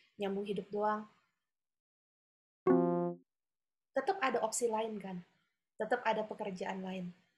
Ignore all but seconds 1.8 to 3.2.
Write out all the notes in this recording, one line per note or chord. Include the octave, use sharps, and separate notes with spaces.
F3 C4 F#4